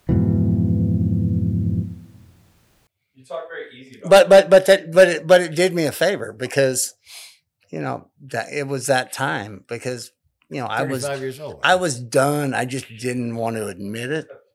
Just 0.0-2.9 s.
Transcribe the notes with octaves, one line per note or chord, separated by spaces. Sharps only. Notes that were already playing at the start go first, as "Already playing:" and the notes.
F2 G#2 B2 E3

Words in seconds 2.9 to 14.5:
You talk very easy about But but but that but it, but it did me a favor because you know that it was that time because you know I was 35 years old. I was done. I just didn't want to admit it,